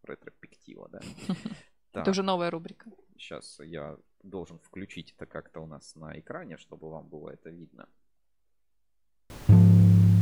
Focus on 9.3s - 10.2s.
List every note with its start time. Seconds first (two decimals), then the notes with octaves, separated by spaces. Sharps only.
9.49 G#2 F3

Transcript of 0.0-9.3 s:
Ретроспектива, да. Так. Это уже новая рубрика. Сейчас я должен включить это как-то у нас на экране, чтобы вам было это видно.